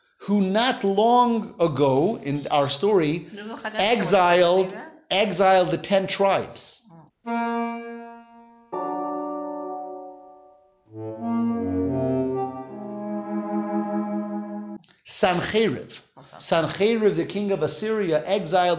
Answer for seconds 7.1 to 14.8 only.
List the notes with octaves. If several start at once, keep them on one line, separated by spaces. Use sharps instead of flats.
A#3
F#3 D4 A#5 D6
A2
A#3
F#2
C3
G4
G#3 E4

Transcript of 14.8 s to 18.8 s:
Sancheriv. Sancheriv, the king of Assyria, exiled